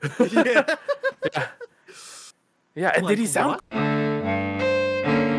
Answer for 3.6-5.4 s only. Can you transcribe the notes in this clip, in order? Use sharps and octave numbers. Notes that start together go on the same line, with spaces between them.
D3 A3
G2
C5
D3 A#3 C#4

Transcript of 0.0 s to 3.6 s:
yeah. Yeah, and Like, did he sound what?